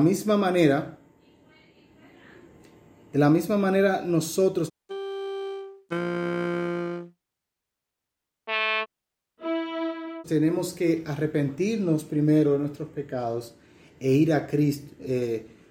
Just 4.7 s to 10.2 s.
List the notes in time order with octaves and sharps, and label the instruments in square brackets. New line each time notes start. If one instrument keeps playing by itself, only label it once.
[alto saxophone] G4
F3
[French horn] A3
[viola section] E4